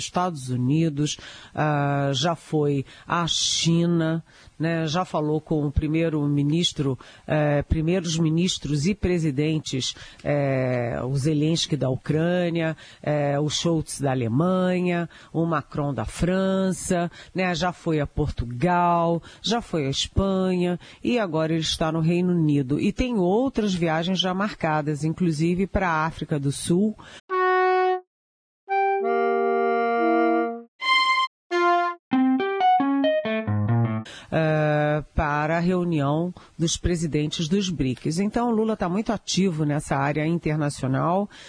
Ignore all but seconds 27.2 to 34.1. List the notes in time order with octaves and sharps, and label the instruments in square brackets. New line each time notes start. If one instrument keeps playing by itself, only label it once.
[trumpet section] F#4
[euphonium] G4 [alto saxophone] G5
[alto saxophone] A#3
[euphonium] E4
[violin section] C6
[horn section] F4
[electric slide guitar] C4
G4
F#5
C#4
D#5
A3
G#2
A#2
A2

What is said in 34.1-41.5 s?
eh, para a reunião dos presidentes dos BRICS. Então, Lula está muito ativo nessa área internacional